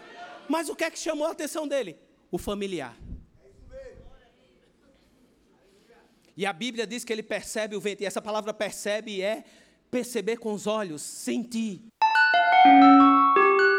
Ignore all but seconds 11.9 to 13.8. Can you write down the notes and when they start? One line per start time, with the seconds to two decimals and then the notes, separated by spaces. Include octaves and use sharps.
12.02 A5
12.15 F#6
12.34 F5
12.52 F#5
12.65 C#4
12.82 E6
13.00 C#6
13.36 G4
13.59 F#6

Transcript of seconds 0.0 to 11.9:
Mas o que é que chamou a atenção dele? O familiar. E a Bíblia diz que ele percebe o vento, e essa palavra percebe é perceber com os olhos, sentir,